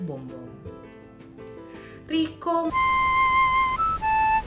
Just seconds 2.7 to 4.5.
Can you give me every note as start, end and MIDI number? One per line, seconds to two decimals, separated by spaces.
2.72 3.76 84
3.78 3.96 88
4.01 4.37 81